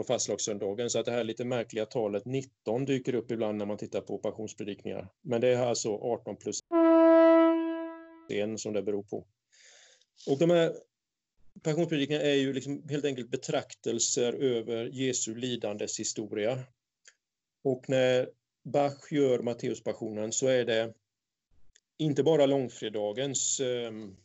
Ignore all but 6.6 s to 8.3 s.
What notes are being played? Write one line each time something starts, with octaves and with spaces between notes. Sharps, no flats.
E4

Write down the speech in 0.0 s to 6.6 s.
på fastlagssöndagen så att det här lite märkliga talet 19 dyker upp ibland när man tittar på passionspredikningar. Men det är alltså 18 plus